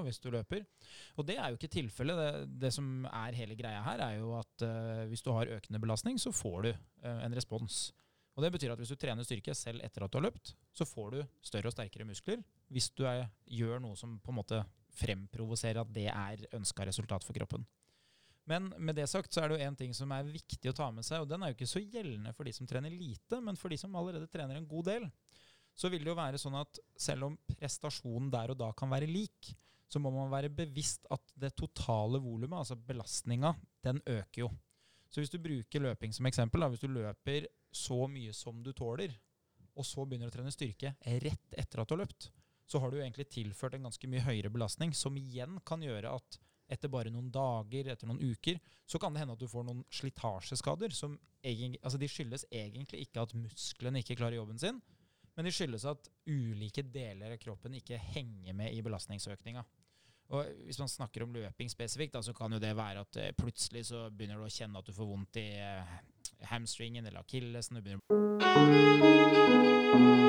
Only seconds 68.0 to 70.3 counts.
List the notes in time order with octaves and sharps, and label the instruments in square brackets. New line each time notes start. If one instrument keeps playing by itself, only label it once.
[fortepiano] G#3
[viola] F#4
[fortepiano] D3
[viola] G#4
[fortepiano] D#4 [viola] G#4
[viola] G#4
[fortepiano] B3
[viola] G#4
[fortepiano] B2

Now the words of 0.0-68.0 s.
hvis du løper. Og det er jo ikke tilfellet. Det, det som er hele greia her, er jo at hvis du har økende belastning, så får du en respons. Og det betyr at hvis du trener styrke selv etter at du har løpt, så får du større og sterkere muskler hvis du er, gjør noe som på en måte fremprovoserer at det er ønska resultat for kroppen. Men med det sagt så er det jo en ting som er viktig å ta med seg, og den er jo ikke så gjeldende for de som trener lite, men for de som allerede trener en god del. Så vil det jo være sånn at selv om prestasjonen der og da kan være lik, så må man være bevisst at det totale volumet, altså belastninga, den øker jo. Så hvis du bruker løping som eksempel, da, hvis du løper så mye som du tåler, og så begynner å trene styrke rett etter at du har løpt, så har du egentlig tilført en ganske mye høyere belastning, som igjen kan gjøre at etter bare noen dager, etter noen uker, så kan det hende at du får noen slitasjeskader. som egentlig, altså De skyldes egentlig ikke at musklene ikke klarer jobben sin, men de skyldes at ulike deler av kroppen ikke henger med i belastningsøkninga. Og Hvis man snakker om løping spesifikt, da, så kan jo det være at eh, plutselig så begynner du å kjenne at du får vondt i eh, hamstringen eller akillesen, du begynner